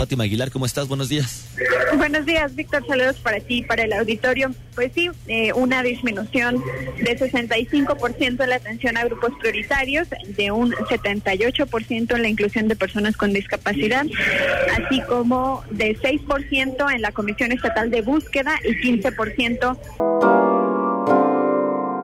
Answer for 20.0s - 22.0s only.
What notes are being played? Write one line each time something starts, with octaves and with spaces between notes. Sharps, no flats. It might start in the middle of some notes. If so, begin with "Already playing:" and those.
Already playing: E3 G#3 B3
G3 A#3 C#4 F4
D3 G3 C4 F4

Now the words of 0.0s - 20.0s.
Fátima Aguilar, ¿cómo estás? Buenos días. Buenos días, Víctor. Saludos para ti y para el auditorio. Pues sí, eh, una disminución de 65% en la atención a grupos prioritarios, de un 78% en la inclusión de personas con discapacidad, así como de 6% en la Comisión Estatal de Búsqueda y 15%